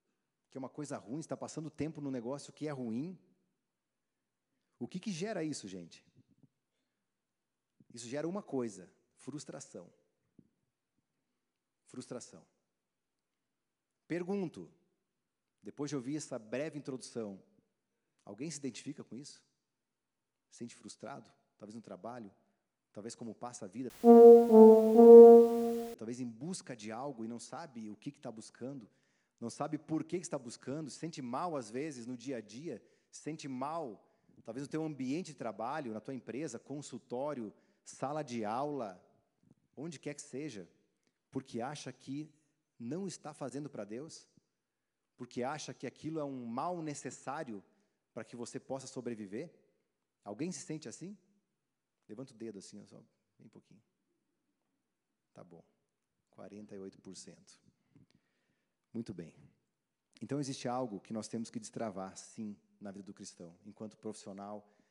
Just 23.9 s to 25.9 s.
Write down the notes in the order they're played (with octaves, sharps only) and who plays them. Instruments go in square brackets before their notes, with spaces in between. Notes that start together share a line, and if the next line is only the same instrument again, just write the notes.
[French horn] A#3
A3
A#3